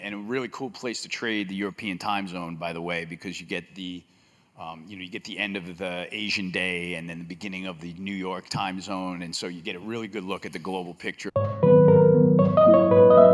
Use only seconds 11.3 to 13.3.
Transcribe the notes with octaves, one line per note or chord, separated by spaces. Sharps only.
G#2 C#5
D#3 F#3 B3 B4
G#2 A#4
D#3 F#3 B3
G#2 C#5
D#5
F#3 A#3 E4
C#5
G#2 B4
D#5
F#3 A#3 E5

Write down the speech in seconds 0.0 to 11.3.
and a really cool place to trade the European time zone, by the way, because you get the, um, you know, you get the end of the Asian day and then the beginning of the New York time zone, and so you get a really good look at the global picture